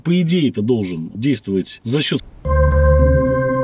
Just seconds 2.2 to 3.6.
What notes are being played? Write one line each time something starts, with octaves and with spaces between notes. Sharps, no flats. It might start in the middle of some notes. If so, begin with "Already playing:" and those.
D2 C5
D2 C5
C3
C3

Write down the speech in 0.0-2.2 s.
по идее, это должен действовать за счет